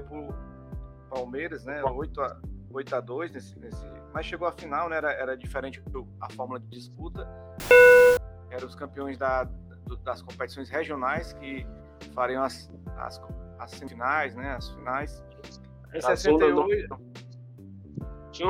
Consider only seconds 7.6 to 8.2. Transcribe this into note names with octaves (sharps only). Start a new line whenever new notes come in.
B4